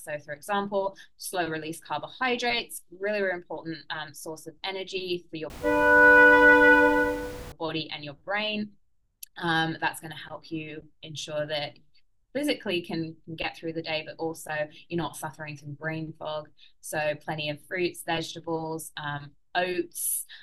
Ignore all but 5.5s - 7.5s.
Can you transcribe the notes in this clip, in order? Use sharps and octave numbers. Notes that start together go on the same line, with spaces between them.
D4 B4